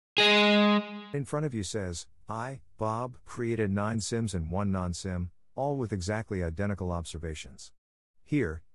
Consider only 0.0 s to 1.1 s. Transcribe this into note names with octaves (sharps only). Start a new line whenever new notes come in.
G#3 G#4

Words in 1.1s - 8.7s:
in front of you says, I, Bob, created nine sims and one non sim, all with exactly identical observations. Here,